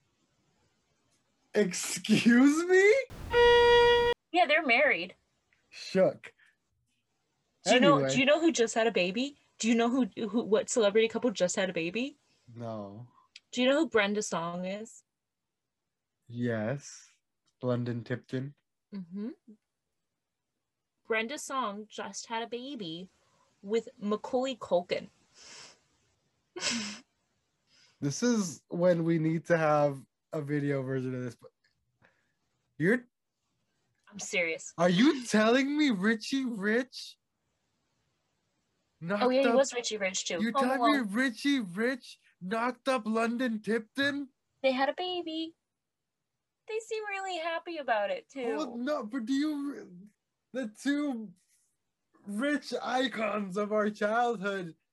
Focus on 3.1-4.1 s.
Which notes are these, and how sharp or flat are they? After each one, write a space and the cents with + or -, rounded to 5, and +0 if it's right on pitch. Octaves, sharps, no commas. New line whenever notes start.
A#4 +45